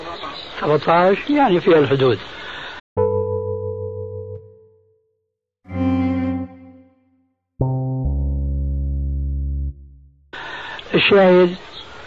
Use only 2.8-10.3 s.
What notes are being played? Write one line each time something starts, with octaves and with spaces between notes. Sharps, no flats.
G2 A4 B4
F#2 C4
C3
C#2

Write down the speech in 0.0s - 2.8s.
17 يعني في الحدود.